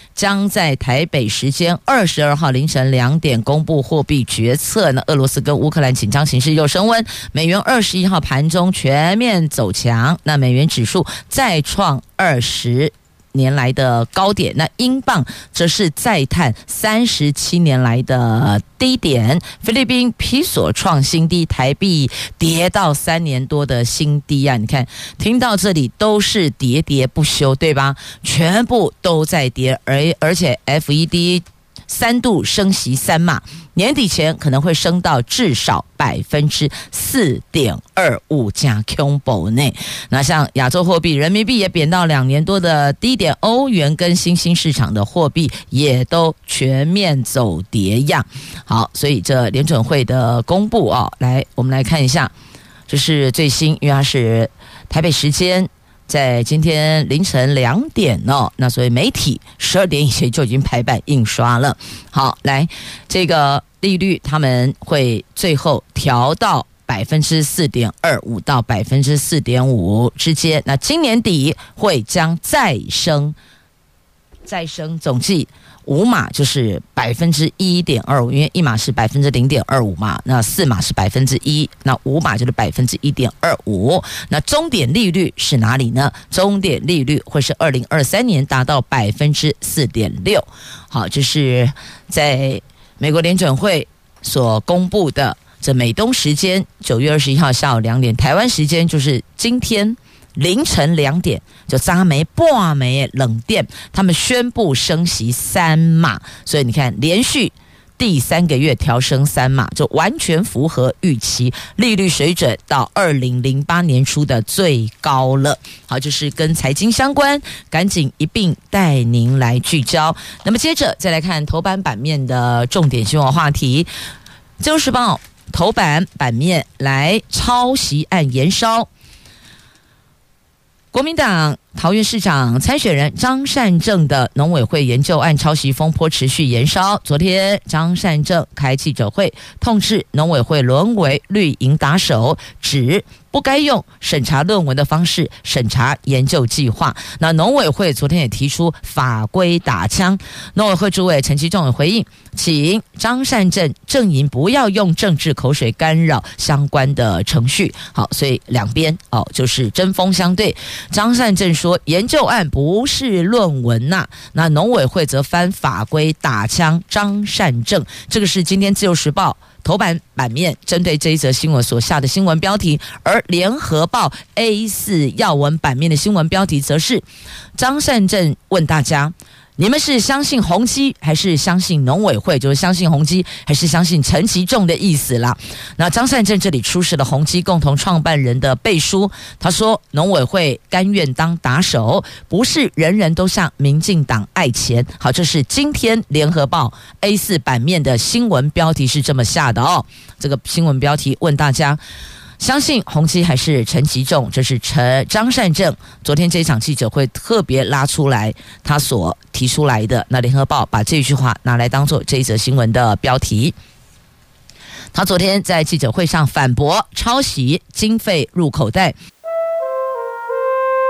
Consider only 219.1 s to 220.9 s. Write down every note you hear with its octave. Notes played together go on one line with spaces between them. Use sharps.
E5
C5
A#4
C5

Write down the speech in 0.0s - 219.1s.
将在台北时间二十二号凌晨两点公布货币决策。那俄罗斯跟乌克兰紧张形势又升温，美元二十一号盘中全面走强，那美元指数再创二十。年来的高点，那英镑则是再探三十七年来的低点。菲律宾皮索创新低，台币跌到三年多的新低啊！你看，听到这里都是喋喋不休，对吧？全部都在跌，而而且 FED。三度升息三码，年底前可能会升到至少百分之四点二五加 Q 宝内。那像亚洲货币，人民币也贬到两年多的低点，欧元跟新兴市场的货币也都全面走跌样。好，所以这联准会的公布啊，来，我们来看一下，这是最新，因为它是。台北时间在今天凌晨两点哦，那所以媒体十二点以前就已经排版印刷了。好，来这个利率他们会最后调到百分之四点二五到百分之四点五之间，那今年底会将再升，再升总计。五码就是百分之一点二五，因为一码是百分之零点二五嘛，那四码是百分之一，那五码就是百分之一点二五。那终点利率是哪里呢？终点利率会是二零二三年达到百分之四点六。好，这是在美国联准会所公布的，这美东时间九月二十一号下午两点，台湾时间就是今天。凌晨两点就扎没半没冷电，他们宣布升息三码，所以你看连续第三个月调升三码，就完全符合预期，利率水准到二零零八年初的最高了。好，就是跟财经相关，赶紧一并带您来聚焦。那么接着再来看头版版面的重点新闻话题，《自由时报》头版版面来抄袭案延烧。国民党桃园市长参选人张善政的农委会研究案抄袭风波持续延烧。昨天，张善政开记者会，痛斥农委会沦为绿营打手，指不该用审查论文的方式审查研究计划。那农委会昨天也提出法规打枪，农委会主委陈其仲也回应，请张善政阵营不要用政治口水干扰相关的程序。好，所以两边哦就是针锋相对。张善政说研究案不是论文呐、那农委会则翻法规打枪张善政。这个是今天自由时报。头版版面针对这一则新闻所下的新闻标题，而联合报 A 四要闻版面的新闻标题则是 张善政问大家。你们是相信宏基还是相信农委会？就是相信宏基还是相信陈其仲的意思啦。那张善政这里出示了宏基共同创办人的背书，他说农委会甘愿当打手，不是人人都像民进党爱钱。好，这是今天联合报 A4 版面的新闻标题是这么下的哦。这个新闻标题问大家。相信宏基还是陈其仲？这是陈张善政昨天这一场记者会特别拉出来，他所提出来的。那联合报把这句话拿来当做这一则新闻的标题。他昨天在记者会上反驳抄袭经费入口袋，